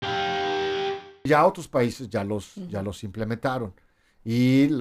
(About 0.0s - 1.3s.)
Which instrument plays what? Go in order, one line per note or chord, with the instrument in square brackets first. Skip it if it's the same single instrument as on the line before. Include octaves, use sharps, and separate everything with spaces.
[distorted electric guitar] G4 F5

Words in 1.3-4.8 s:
ya otros países ya los, ya los implementaron. Y